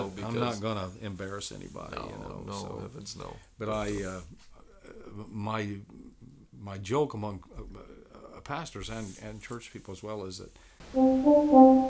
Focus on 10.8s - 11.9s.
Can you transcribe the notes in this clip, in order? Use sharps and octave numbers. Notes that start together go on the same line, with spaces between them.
C4
D4
C4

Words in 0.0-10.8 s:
I'm, because I'm not going to embarrass anybody. no, you know, no, so. heavens, no. But I, uh, my my joke among uh, uh, pastors and, and church people as well is that